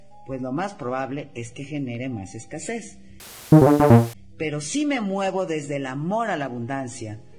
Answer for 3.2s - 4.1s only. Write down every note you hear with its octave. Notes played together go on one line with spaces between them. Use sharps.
D#3
C3
D3
D3
A#2